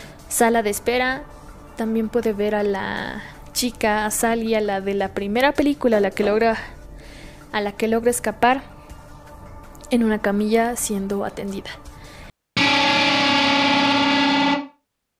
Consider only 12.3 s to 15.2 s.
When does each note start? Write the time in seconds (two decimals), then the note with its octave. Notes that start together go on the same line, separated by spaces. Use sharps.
12.57 C#4 D4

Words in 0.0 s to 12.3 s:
sala de espera también puede ver a la chica, a Sally, a la de la primera película, a la que logra, a la que logra escapar en una camilla siendo atendida.